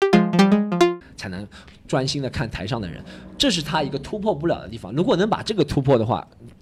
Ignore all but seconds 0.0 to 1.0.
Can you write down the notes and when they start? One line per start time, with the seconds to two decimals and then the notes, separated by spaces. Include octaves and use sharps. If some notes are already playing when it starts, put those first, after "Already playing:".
0.02 G4
0.13 F3 G#3 F4
0.33 F3
0.39 G3 G4
0.52 G#3
0.72 F3
0.81 F4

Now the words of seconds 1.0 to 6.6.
才能专心的看台上的人，这是它一个突破不了的地方。如果能把这个突破的话，